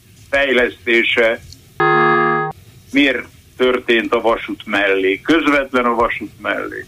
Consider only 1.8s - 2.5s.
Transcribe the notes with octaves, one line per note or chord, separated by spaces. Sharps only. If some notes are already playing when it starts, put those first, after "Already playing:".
Already playing: D#3 F4 G#4
A#3
D#3